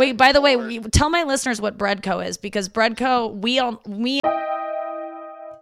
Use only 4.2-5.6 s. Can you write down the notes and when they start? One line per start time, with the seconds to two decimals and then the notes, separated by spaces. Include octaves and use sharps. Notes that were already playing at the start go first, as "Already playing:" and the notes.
4.23 E4 D#5 E5 G5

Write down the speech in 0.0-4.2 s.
Wait, by the way, we, tell my listeners what Breadco is because Breadco, we all, me